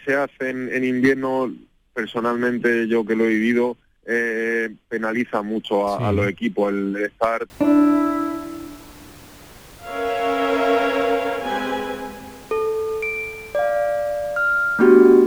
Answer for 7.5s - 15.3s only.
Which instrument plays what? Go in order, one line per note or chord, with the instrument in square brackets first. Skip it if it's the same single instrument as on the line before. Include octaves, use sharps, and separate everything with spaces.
[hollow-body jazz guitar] D4 [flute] E4
[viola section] C#4 A#4 B4 C#5 E5 F5
G#3 C4 G4 B4 G#5
[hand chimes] A4
D7
D5 F5
F6
A3 B3 D4 F#4 G4